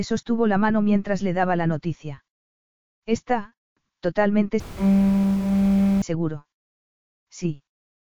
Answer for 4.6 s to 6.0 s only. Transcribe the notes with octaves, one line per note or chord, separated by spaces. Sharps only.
G3
G3